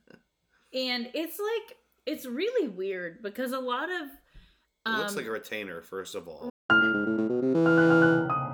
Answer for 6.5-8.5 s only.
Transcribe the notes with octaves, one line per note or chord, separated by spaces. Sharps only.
A2 F6
A2
G#2
A2
A2
B2
C3
E3
F6
F#6
F6
F#6
D#6